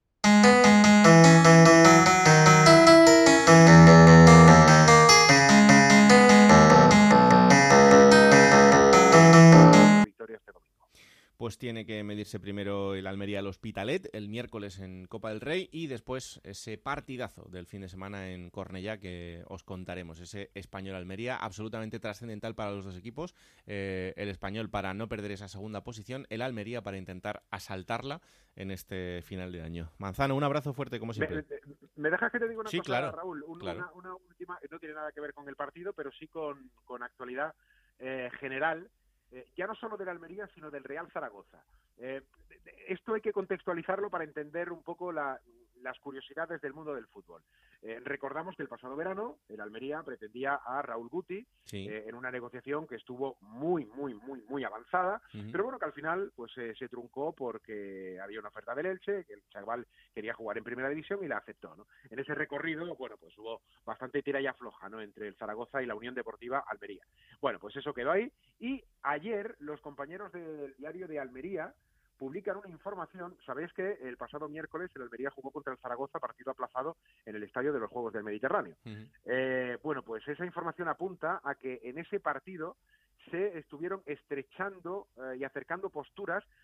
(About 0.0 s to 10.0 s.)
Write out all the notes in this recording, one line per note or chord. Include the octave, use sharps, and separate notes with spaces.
G#3
B3
G#3
G#3
E3
C#4
E3
E3
F#3
F#3
D#3
F#3
E4
E4
A#4
C#4
E3
E2
E2
E2
A#3
D#2
D#3
A#3
G#4
C#3
G#3
C#3
G#3
B3
G#3
D#2
B1
G#3
B1
B1
C#3
C#2
C#2
D#4
C#3
C#2
C#2
F#3
E3
E3
A#1
G#3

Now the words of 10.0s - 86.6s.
victoria este domingo. Pues tiene que medirse primero el Almería al Hospitalet el miércoles en Copa del Rey y después ese partidazo del fin de semana en Cornellá que os contaremos, ese español Almería absolutamente trascendental para los dos equipos, eh, el español para no perder esa segunda posición, el Almería para intentar asaltarla en este final de año. Manzano, un abrazo fuerte como siempre. ¿Me, dejas que te diga una cosa, claro, Raúl? una, última, no tiene nada que ver con el partido, pero sí con, con actualidad eh, general eh, ya no solo del Almería, sino del Real Zaragoza. Eh, esto hay que contextualizarlo para entender un poco la, las curiosidades del mundo del fútbol. Eh, recordamos que el pasado verano el Almería pretendía a Raúl Guti eh, en una negociación que estuvo muy, muy, muy, muy avanzada, pero bueno, que al final pues eh, se truncó porque había una oferta del Elche, que el chaval quería jugar en primera división y la aceptó. ¿no? En ese recorrido, bueno, pues hubo bastante tira y afloja ¿no? entre el Zaragoza y la Unión Deportiva Almería. Bueno, pues eso quedó ahí y ayer los compañeros del diario de Almería publican una información. Sabéis que el pasado miércoles el Almería jugó contra el Zaragoza, partido aplazado en el estadio de los Juegos del Mediterráneo. Eh, bueno, pues esa información apunta a que en ese partido se estuvieron estrechando eh, y acercando posturas